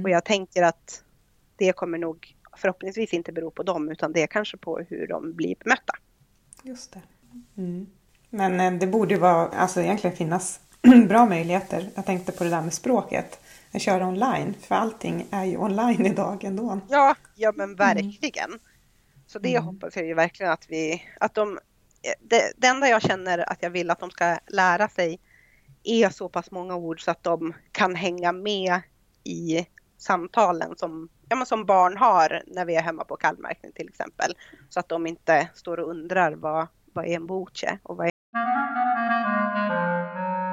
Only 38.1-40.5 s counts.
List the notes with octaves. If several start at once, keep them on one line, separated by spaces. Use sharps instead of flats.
A#3
B3
C#4
B3
B3
A#3
A#3
G#3
G#3
F3
F#3